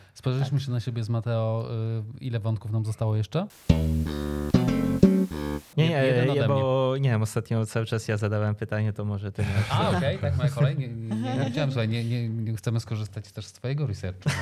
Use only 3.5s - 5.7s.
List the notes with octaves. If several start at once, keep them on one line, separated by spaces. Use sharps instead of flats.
D#2
D2
B2 F3 F#3
F#1 A3 C4
F#3 A3 C4 C#4
D2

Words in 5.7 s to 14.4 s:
Nie, nie, jeden bo nie wiem, ostatnio cały czas ja zadałem pytanie, to może ty masz. A, okej, tak, moja kolej. Nie, nie, nie, słuchaj, nie, nie, nie chcemy skorzystać też z twojego researchu,